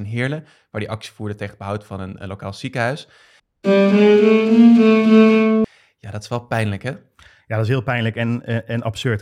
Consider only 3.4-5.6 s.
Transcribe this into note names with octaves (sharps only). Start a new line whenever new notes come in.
G3
G#3
A3
A#3
A3
A3